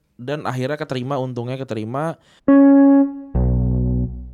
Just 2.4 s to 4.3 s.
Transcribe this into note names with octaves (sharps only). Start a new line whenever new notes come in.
C#4
B1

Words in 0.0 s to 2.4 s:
dan akhirnya keterima untungnya keterima